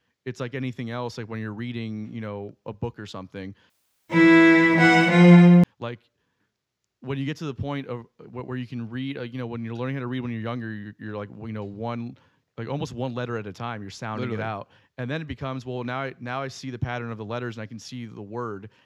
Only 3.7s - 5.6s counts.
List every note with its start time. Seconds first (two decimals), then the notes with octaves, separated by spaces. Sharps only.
4.11 E3 E4
4.76 E3 F#5
5.10 F3 F4